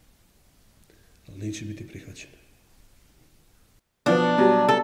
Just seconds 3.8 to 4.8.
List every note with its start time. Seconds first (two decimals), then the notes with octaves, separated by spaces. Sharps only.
4.06 B2 F3 B3 D4
4.38 B2 F#3 G3
4.69 A4